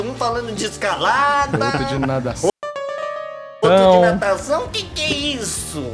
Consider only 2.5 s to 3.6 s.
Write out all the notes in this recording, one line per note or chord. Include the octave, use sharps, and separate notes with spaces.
D5
C#5
D5
D#5
D5
D#5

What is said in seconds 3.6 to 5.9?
Outro de natação. Que que é isso?